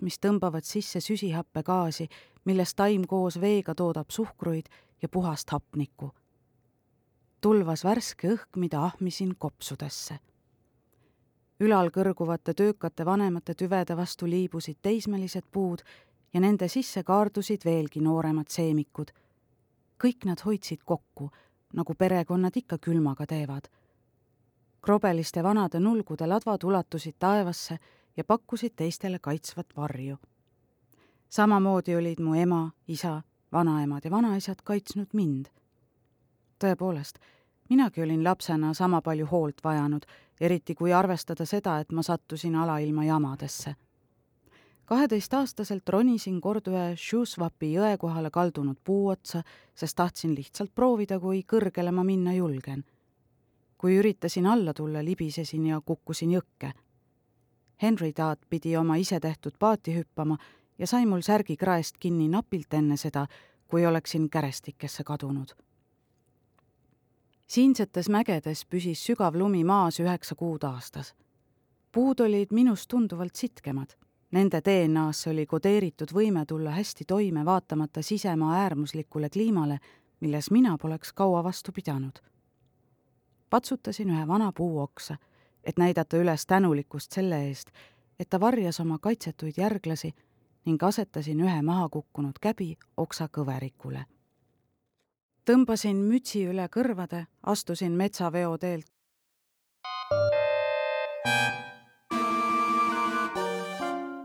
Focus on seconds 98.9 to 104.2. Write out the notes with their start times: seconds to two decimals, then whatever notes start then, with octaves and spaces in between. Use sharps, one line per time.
99.84 F#5 C6 D#6
100.11 G#2 D5 F6
100.32 C5 D#5 A5
101.25 B2 A#3 B3 G5 G#5
102.11 A3 A#3 E4 D6
102.89 A#5 C6 F#6
103.35 F#3 A#4 D5 G5
103.80 C#4 F4 F5